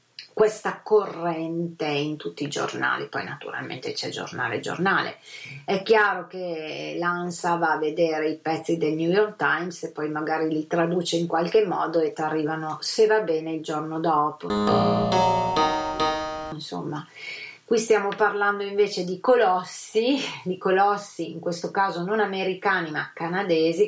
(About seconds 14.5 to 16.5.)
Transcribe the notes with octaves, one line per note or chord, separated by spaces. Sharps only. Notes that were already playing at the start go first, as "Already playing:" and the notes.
Already playing: G#2
A#1
F#3
D#3
D#3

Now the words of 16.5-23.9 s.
insomma. Qui stiamo parlando invece di colossi, di colossi in questo caso non americani ma canadesi